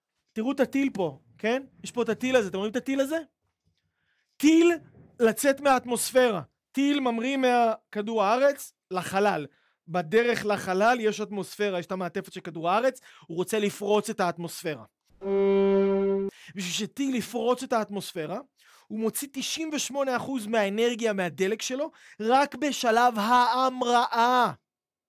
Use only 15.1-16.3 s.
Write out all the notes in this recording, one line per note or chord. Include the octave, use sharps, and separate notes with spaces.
G3